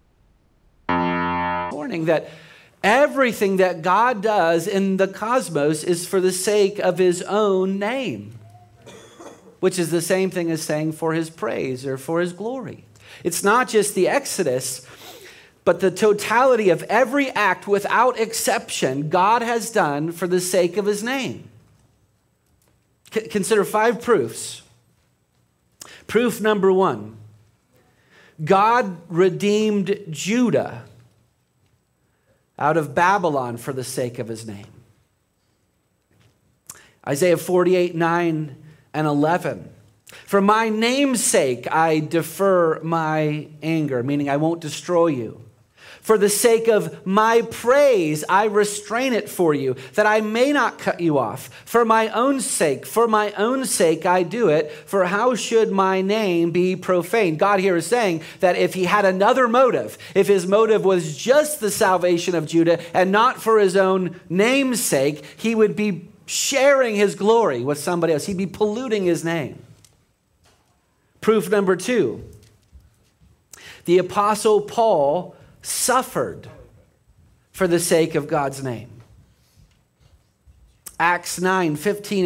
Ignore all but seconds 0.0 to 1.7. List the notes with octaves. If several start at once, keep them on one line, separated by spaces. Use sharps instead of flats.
F2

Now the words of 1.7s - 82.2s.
morning that everything that God does in the cosmos is for the sake of his own name, which is the same thing as saying for his praise or for his glory. It's not just the Exodus, but the totality of every act without exception God has done for the sake of his name. C- consider five proofs. Proof number one God redeemed Judah out of Babylon for the sake of his name. Isaiah 48, 9 and 11. For my name's sake, I defer my anger, meaning I won't destroy you. For the sake of my praise, I restrain it for you, that I may not cut you off. For my own sake, for my own sake, I do it. For how should my name be profaned? God here is saying that if he had another motive, if his motive was just the salvation of Judah and not for his own name's sake, he would be sharing his glory with somebody else. He'd be polluting his name. Proof number two the Apostle Paul suffered for the sake of God's name. Acts 9 15